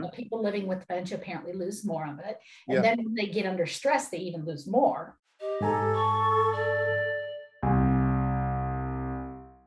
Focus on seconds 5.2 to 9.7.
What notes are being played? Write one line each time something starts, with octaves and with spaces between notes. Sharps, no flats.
G4 D#5
G#2 A4 G#5 A#5
C#6
D5
C2 G#5